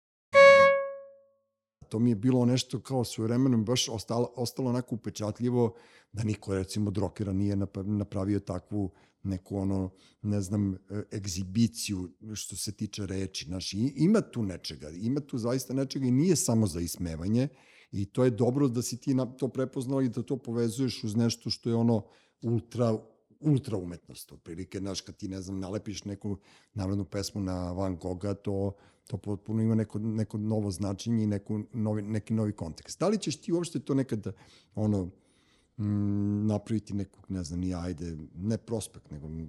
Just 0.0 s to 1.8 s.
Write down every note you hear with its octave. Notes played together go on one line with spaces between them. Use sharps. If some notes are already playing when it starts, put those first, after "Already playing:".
C#5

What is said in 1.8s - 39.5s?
To mi je bilo nešto kao svoje vremenom baš ostalo, ostalo onako upečatljivo da niko recimo Drokera nije napravio takvu neku ono, ne znam, e, egzibiciju što se tiče reči. Znaš, ima tu nečega, ima tu zaista nečega i nije samo za ismevanje i to je dobro da si ti to prepoznao i da to povezuješ uz nešto što je ono ultra ultra umetnost, otprilike, znaš, kad ti, ne znam, nalepiš neku narodnu pesmu na Van Gogha, to, to potpuno ima neko, neko novo značenje i neku novi, neki novi kontekst. Da li ćeš ti uopšte to nekada, ono, mm, napraviti nekog, ne znam, ni ajde, ne prospekt, nego